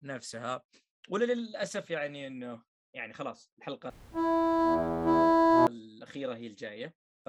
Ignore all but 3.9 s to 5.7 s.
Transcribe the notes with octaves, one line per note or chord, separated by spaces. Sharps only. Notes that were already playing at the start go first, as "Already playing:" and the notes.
E4
E2
E4
B2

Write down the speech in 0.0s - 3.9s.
نفسها. وللأسف يعني إنه يعني خلاص الحلقة